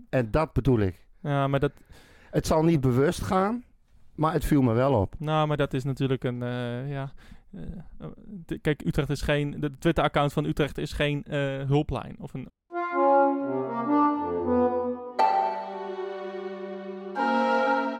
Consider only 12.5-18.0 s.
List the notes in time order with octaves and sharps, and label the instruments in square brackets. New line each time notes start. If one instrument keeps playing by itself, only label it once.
[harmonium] F4
C#4
C3
A#3
D4
F2
B3
[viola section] G3 F#4 [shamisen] E5 G5 A5
[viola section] A#3 E5 [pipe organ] C#4 C5 [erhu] A#4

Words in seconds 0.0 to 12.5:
en dat bedoel ik. Ja, maar dat, Het zal niet bewust gaan, maar het viel me wel op. nou, maar dat is natuurlijk een. eh, ja, eh, de- kijk, Utrecht is geen. De Twitter-account van Utrecht is geen eh, hulplijn. Of een.